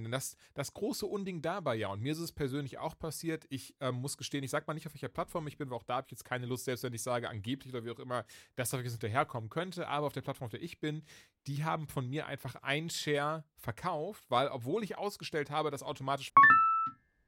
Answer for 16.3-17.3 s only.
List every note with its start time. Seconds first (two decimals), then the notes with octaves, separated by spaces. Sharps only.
16.37 C#6
16.43 A6
16.50 E6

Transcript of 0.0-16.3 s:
Denn das, das große Unding dabei, ja, und mir ist es persönlich auch passiert. Ich äh, muss gestehen, ich sage mal nicht, auf welcher Plattform ich bin, weil auch da habe ich jetzt keine Lust, selbst wenn ich sage, angeblich oder wie auch immer, dass da jetzt hinterherkommen könnte. Aber auf der Plattform, auf der ich bin, die haben von mir einfach ein Share verkauft, weil, obwohl ich ausgestellt habe, dass automatisch